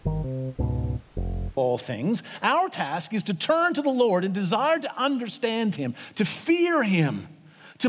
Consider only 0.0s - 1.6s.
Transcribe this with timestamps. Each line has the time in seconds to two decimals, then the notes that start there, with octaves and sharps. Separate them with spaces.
0.05 G1 D#3
0.24 C3
0.58 C#2 G#2 B2
1.17 F1